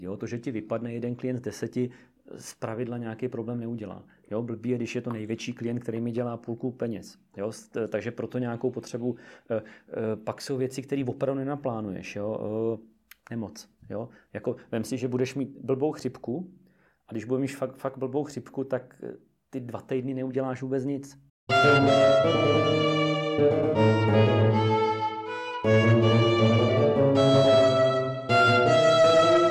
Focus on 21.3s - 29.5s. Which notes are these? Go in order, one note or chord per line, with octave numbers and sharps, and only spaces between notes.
C3 F5
D3
C#3
C3
C#3 E5
E3 D5
D#3
D3
D#3
D3
D#3
D#3
A2 A#4
G#2
A2 G#4
B2
A2
A4
B4
A2 C#5
A#2
A2 D5
A#2
A#2
A2
A#2
B2
C3
D3
C#3
C#3 E5
C#3
C#3
C3
B2 F5
B2
D#3 E5
E3
F3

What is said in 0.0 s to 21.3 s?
Jo? To, že ti vypadne jeden klient z deseti, z pravidla nějaký problém neudělá. Jo? Blbý je, když je to největší klient, který mi dělá půlku peněz. Jo? Takže proto nějakou potřebu. E, e, pak jsou věci, které opravdu nenaplánuješ. Jo? E, nemoc. Jo? Jako, vem si, že budeš mít blbou chřipku a když budeš mít fakt, fakt blbou chřipku, tak ty dva týdny neuděláš vůbec nic.